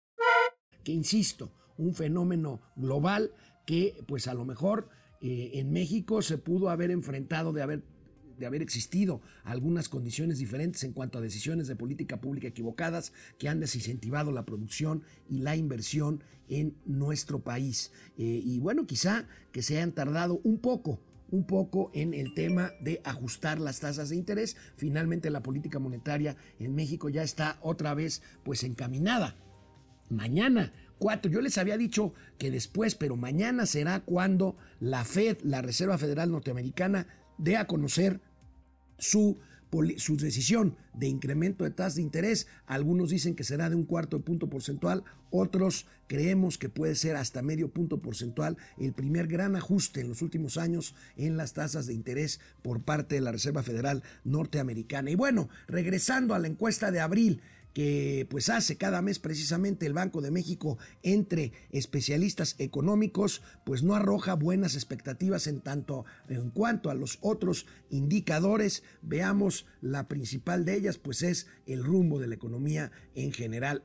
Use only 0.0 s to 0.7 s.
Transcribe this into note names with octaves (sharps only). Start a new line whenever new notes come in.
A#4 B4 F5 B5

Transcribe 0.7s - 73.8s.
que, insisto, un fenómeno global que pues a lo mejor eh, en México se pudo haber enfrentado de haber de haber existido algunas condiciones diferentes en cuanto a decisiones de política pública equivocadas que han desincentivado la producción y la inversión en nuestro país. Eh, y bueno, quizá que se hayan tardado un poco un poco en el tema de ajustar las tasas de interés. Finalmente la política monetaria en México ya está otra vez pues encaminada. Mañana Cuatro, yo les había dicho que después, pero mañana será cuando la Fed, la Reserva Federal Norteamericana, dé a conocer su, su, decisión de incremento de tasas de interés. Algunos dicen que será de un cuarto de punto porcentual, otros creemos que puede ser hasta medio punto porcentual el primer gran ajuste en los últimos años en las tasas de interés por parte de la Reserva Federal Norteamericana. Y bueno, regresando a la encuesta de abril, que pues hace cada mes precisamente el Banco de México entre especialistas económicos, pues no arroja buenas expectativas en tanto en cuanto a los otros indicadores. Veamos la principal de ellas, pues es el rumbo de la economía en general.